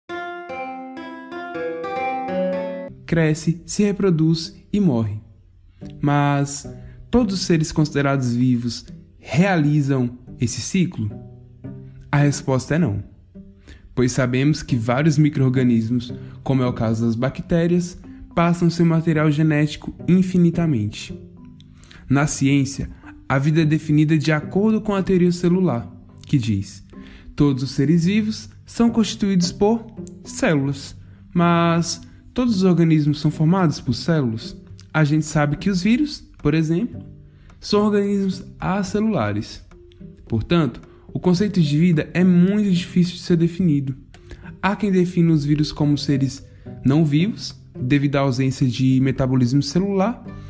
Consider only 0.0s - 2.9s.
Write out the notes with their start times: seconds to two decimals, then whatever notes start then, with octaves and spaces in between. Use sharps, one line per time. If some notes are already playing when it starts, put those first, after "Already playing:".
0.09 F4
0.49 C4
0.97 E4
1.32 F4
1.54 E3
1.84 G4
1.96 C4
2.28 F#3
2.53 A3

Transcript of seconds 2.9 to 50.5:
cresce, se reproduz e morre. Mas todos os seres considerados vivos realizam esse ciclo? A resposta é não, pois sabemos que vários microorganismos, como é o caso das bactérias, passam seu material genético infinitamente. Na ciência, a vida é definida de acordo com a teoria celular, que diz: todos os seres vivos são constituídos por células, mas todos os organismos são formados por células. A gente sabe que os vírus, por exemplo, são organismos acelulares. Portanto, o conceito de vida é muito difícil de ser definido. Há quem defina os vírus como seres não vivos devido à ausência de metabolismo celular,